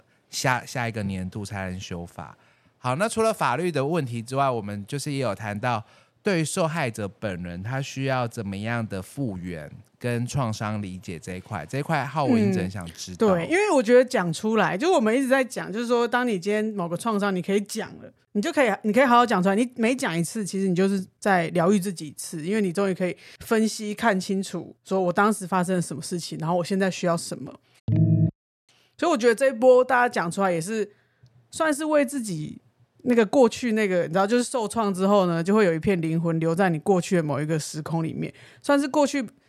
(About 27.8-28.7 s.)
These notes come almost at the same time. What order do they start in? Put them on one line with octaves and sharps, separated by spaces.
A2 D#3 E3